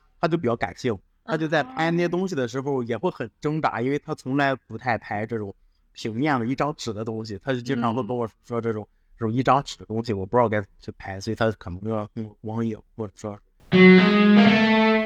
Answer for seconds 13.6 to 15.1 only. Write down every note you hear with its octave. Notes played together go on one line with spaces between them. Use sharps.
F#3
G#3
A#3
A3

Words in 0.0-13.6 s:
她就比较感性，她就在拍那些东西的时候也会很挣扎，因为他从来不太拍这种平面的一张纸的东西，他就经常会跟我说这种这种一张纸的东西，我不知道该去拍，所以他可能要用网影或者说